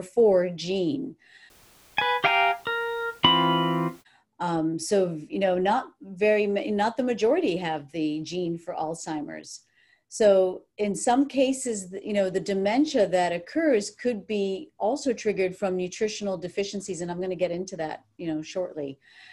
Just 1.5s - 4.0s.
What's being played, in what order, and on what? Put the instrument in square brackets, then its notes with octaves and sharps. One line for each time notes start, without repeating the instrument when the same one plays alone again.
[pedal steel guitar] B4 G#5
G4 F5 G5 G#5 A#5
A#4
E3 C4 F4 B5